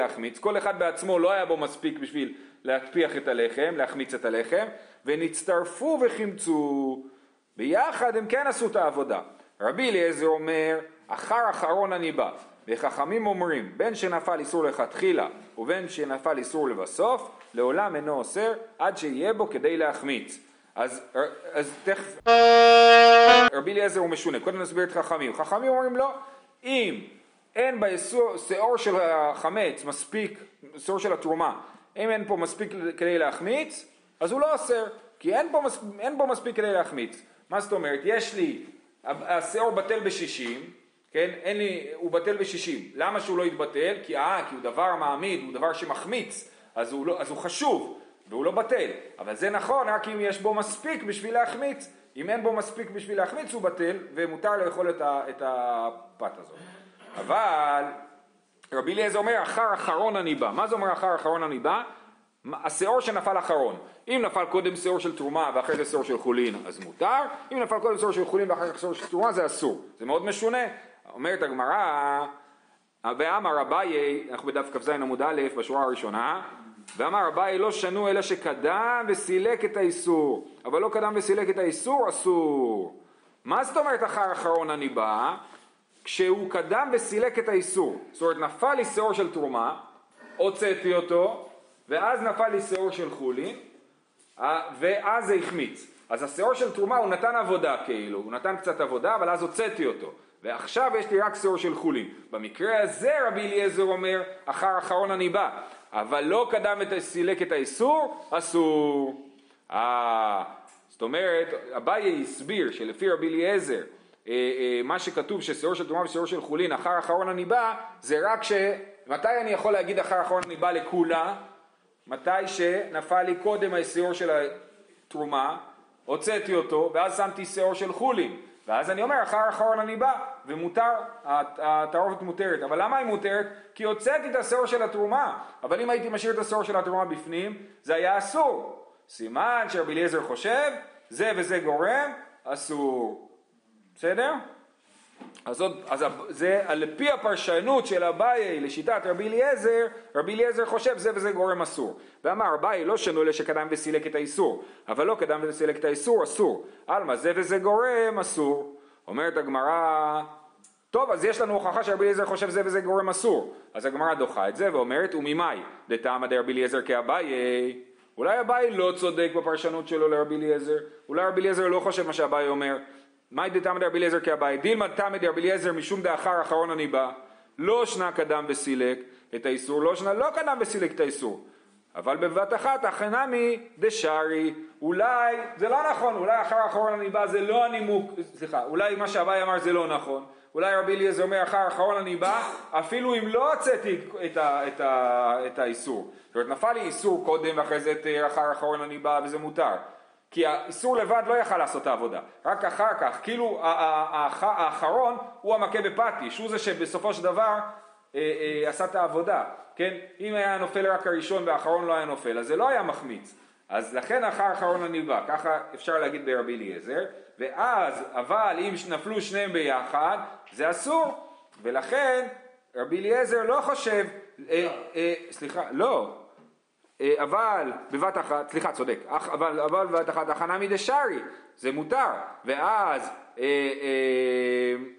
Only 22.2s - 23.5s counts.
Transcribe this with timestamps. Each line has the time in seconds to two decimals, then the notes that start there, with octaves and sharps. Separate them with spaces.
22.28 A#3
23.27 B3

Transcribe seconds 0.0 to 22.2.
להחמיץ, כל אחד בעצמו לא היה בו מספיק בשביל להטפיח את הלחם, להחמיץ את הלחם, ונצטרפו וחימצו, ביחד הם כן עשו את העבודה. רבי אליעזר אומר, אחר אחרון אני בא, וחכמים אומרים, בין שנפל איסור לכתחילה ובין שנפל איסור לבסוף, לעולם אינו אוסר עד שיהיה בו כדי להחמיץ. אז, אז תכף